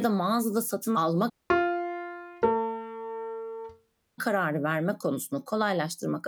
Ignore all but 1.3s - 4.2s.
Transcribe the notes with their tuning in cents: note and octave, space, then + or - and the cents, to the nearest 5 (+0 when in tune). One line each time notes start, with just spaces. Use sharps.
F4 -5
A3 +45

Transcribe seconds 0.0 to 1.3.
da mağazada satın alma